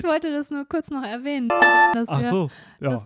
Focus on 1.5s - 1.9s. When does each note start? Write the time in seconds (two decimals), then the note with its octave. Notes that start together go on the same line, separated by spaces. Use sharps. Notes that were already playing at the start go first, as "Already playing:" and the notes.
Already playing: F4 A4 D5
1.62 A5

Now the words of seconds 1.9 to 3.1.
dass Ach wir, so, ja. dass